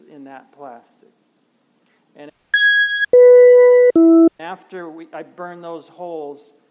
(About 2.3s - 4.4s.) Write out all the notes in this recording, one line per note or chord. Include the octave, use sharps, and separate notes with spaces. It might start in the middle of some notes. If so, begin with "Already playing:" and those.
G#6
B4
E4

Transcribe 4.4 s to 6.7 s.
after we, I burned those holes,